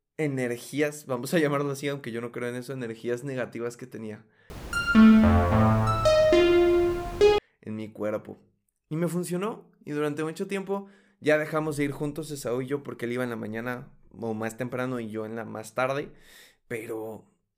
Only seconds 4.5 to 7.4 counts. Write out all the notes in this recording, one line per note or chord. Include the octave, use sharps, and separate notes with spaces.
F6
A3
F2
A2
E6
D#5
F4
G#4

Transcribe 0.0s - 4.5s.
energías, vamos a llamarlo así, aunque yo no creo en eso, energías negativas que tenía